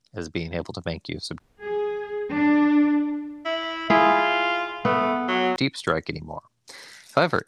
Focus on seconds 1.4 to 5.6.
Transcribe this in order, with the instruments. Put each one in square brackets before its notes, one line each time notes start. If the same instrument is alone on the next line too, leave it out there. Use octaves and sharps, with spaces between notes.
[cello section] G#4
D4
[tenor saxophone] E4
[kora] E4 G#4 [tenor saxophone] F4
[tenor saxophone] A3 [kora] B3
[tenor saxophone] F#3